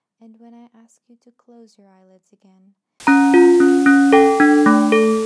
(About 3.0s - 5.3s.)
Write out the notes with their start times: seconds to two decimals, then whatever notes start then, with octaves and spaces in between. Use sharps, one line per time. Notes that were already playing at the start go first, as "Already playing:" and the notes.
3.07 C#4 A#5
3.34 F4
3.60 C#4
3.86 C#4
4.13 A4 G5
4.40 D4
4.66 A3
4.92 A4